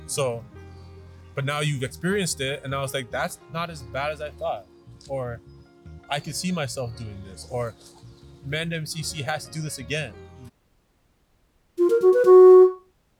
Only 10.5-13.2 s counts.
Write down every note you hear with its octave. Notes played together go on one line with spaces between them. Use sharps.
F4
A#4
F#4
B4
F#4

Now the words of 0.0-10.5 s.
So but now you've experienced it and i was like that's not as bad as i thought. Or i could see myself doing this. Or Mandem CC has to do this again.